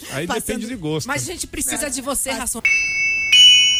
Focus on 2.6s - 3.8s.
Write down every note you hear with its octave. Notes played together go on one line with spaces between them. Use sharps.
C#7 E7
D#7 F#7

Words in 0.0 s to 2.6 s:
Aí Passando- depende de gosto. Mas a gente precisa de você, Rassum.